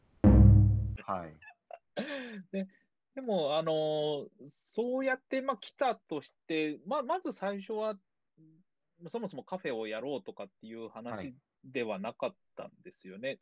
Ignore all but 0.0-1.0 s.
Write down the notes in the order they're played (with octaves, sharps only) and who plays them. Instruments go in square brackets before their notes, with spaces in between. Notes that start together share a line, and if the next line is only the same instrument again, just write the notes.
[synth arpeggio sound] C2 G#2